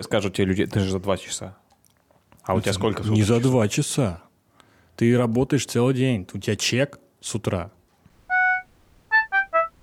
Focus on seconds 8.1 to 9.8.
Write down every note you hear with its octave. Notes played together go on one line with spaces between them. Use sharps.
F#5
A5
G5
E5